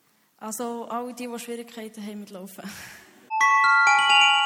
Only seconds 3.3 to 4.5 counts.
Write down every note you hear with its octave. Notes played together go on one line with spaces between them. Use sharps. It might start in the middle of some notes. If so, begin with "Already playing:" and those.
Already playing: A5
C#6 B6
F6
G#5 D7
F#7
G#5 F7
D7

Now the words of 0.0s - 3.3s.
Also, alle die, die Schwierigkeiten haben mit Laufen.